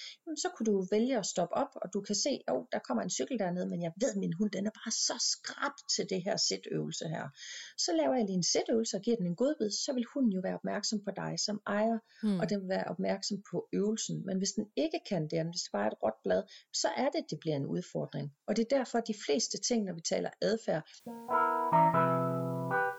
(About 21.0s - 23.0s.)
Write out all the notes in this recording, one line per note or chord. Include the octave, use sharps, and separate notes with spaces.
A#3
B3 E4 A#4
E3 C#4 D5 E5 A#5
C3 F3 G#4 B4 E5
G4 B4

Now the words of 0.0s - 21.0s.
jamen, så kunne du vælge at stoppe op, og du kan se, at oh, der kommer en cykel dernede, men jeg ved, at min hund den er bare så skrab til det her sit-øvelse her. Så laver jeg lige en sit-øvelse og giver den en godbid, så vil hunden jo være opmærksom på dig som ejer, Hmm. og den vil være opmærksom på øvelsen. Men hvis den ikke kan det, hvis det bare er et råt blad, så er det, det bliver en udfordring. Og det er derfor, at de fleste ting, når vi taler adfærd,